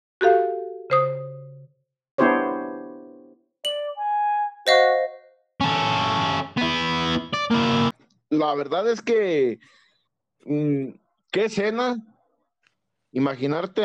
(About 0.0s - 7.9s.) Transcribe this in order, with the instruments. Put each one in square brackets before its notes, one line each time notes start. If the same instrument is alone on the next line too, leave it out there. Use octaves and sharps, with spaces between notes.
[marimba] F#4 G4 A4 F5
C#3 C5 D#6
[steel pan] B3 D4 E4 G4 C5 C#5
[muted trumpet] D5 [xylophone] F#7
[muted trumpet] G#5
[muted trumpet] F#4 [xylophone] C5 D#5 F5
[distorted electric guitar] C#4 A4
B3 E4
D5
A#3 E4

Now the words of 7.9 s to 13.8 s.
la verdad es que mm, qué escena. Imaginarte